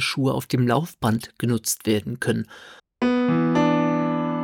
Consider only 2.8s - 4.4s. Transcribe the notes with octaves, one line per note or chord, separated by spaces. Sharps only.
B3
E3
D4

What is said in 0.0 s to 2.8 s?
Schuhe auf dem Laufband genutzt werden können.